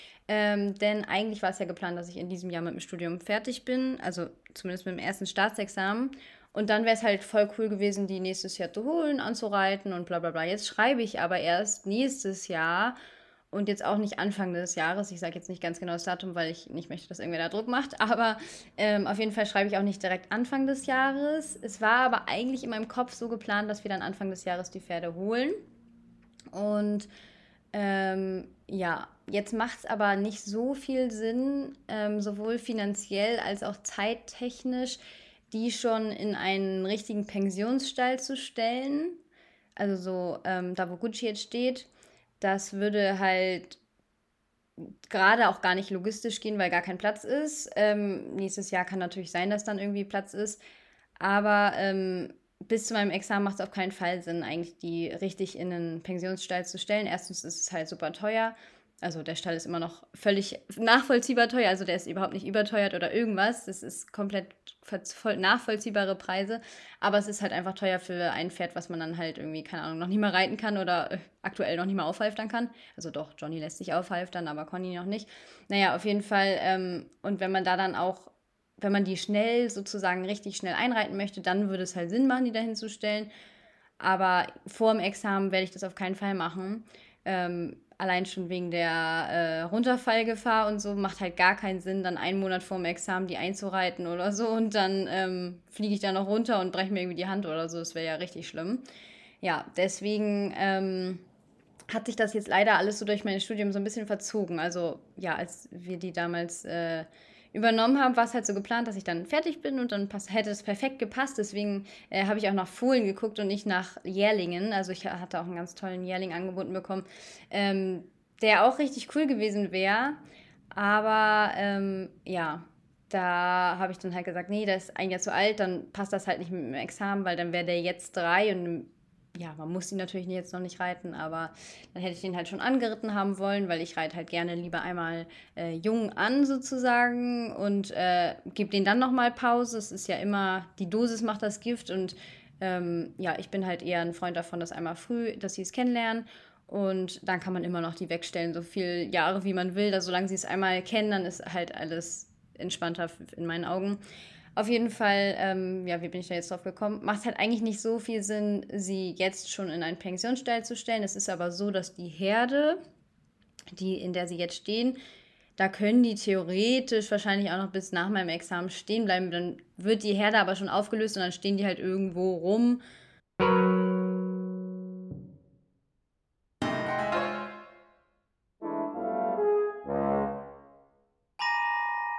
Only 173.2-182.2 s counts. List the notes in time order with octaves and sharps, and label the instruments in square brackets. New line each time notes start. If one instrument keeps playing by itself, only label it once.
[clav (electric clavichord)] F#3 A#4 B4 C#5
[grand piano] A2 D#3 [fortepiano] C3 A3 [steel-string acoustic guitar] D#5
[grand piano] F#5 G5 C6
G#3 G#4 E5
[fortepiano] F4 C5 C#5
[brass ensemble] E3 G#3 A3 D4 E4
B1 G3 A3 B3 F4 F5
G#4
C#2
[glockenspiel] G#5 A#5 B5 D6 A#6 D#7